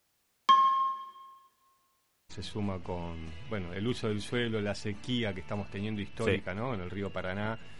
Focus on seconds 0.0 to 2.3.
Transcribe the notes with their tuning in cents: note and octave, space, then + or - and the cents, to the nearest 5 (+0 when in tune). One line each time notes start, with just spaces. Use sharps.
C6 +40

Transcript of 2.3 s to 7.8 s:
se suma con bueno el uso del suelo la sequía que estamos teniendo histórica no en el río Paraná